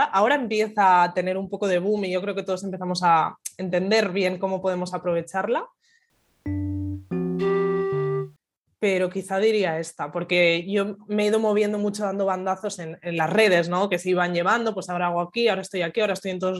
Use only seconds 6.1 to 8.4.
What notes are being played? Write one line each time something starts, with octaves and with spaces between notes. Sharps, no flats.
F#2 D4
F3 C4 F#4
G4
D3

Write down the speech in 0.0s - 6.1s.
Ahora empieza a tener un poco de boom y yo creo que todos empezamos a entender bien cómo podemos aprovecharla,